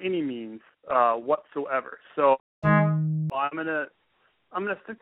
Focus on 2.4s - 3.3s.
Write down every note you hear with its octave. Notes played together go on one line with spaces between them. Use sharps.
D#3 G#3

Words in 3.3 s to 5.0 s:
I'm gonna I'm gonna stick